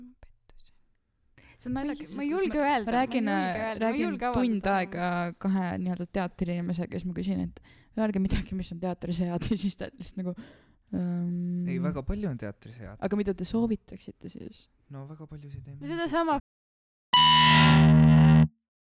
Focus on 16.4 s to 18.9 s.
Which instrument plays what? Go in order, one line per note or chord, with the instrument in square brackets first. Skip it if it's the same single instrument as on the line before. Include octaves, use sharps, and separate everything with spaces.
[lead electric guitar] D#2 B5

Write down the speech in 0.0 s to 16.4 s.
ma pettusin? see on naljakas, ma ei julge öelda. ma räägin, räägin tund aega kahe nii-öelda teatriinimesega, siis ma küsin, et öelge midagi, mis on teatris head ja siis ta lihtsalt nagu um,. ei, väga palju on teatris head. aga mida te soovitaksite siis? no väga paljusid ei no sedasama.